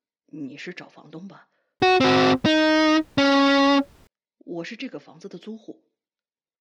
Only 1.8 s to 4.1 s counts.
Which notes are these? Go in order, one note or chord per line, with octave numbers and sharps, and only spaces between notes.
F#4
C4 F#4
D#4
C#4